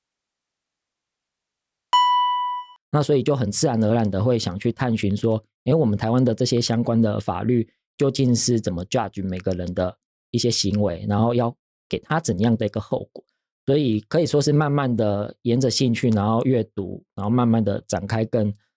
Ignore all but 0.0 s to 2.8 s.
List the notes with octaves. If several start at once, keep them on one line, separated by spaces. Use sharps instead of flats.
B5